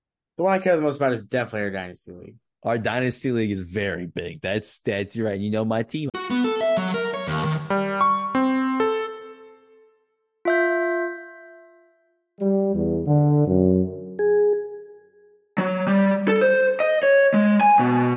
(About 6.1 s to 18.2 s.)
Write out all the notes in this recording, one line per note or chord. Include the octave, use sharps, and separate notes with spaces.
F#4
B3
A4
E5
F#3
A#4
C#5
D#2
D#3
G3
C#6
C4
A4
F4 E5 G6
G3
E2
D3
F#2
G#4
F#3
G3
A4
C5
D#5
C#5
G#3
G#5
B2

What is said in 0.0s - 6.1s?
The one I care the most about is definitely our Dynasty League. Our dynasty league is very big. That's that's right. You know my team.